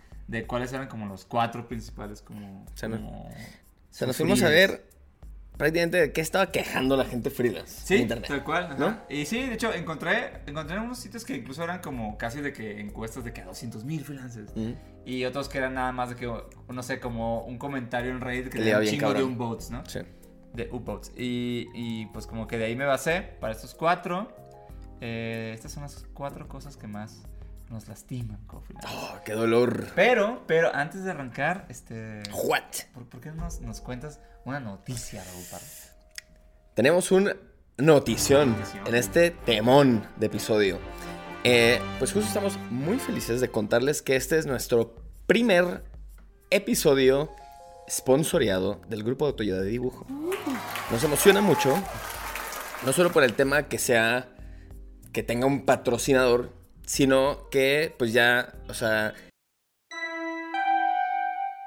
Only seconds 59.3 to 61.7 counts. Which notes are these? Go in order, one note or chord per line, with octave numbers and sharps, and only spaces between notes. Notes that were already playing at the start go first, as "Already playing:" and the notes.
E4 B6
F#5 G5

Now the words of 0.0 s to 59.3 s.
de cuáles eran como los cuatro principales como... Se nos- como Se nos fuimos a ver prácticamente de qué estaba quejando la gente freelance Sí, en internet. tal cual. ajá. ¿No? Y sí, de hecho, encontré, encontré unos sitios que incluso eran como casi de que encuestas de que 200 mil freelancers. Y otros que eran nada más de que, no sé, como un comentario en Reddit que tenía un chingo de cabrón. unboats, ¿no? Sí. De upvotes. Y, y pues como que de ahí me basé para estos cuatro. Eh, estas son las cuatro cosas que más nos lastiman freelancers. Oh, qué dolor. Pero, pero antes de arrancar, este... What? ¿Por, por qué no nos, nos cuentas una noticia, Raúl Parra? Tenemos un notición Notición. en este temón de episodio. Eh, pues justo estamos muy felices de contarles que este es nuestro primer episodio sponsoreado del grupo de autoayuda de dibujo. Nos emociona mucho, no solo por el tema que sea, que tenga un patrocinador, sino que pues ya, o sea,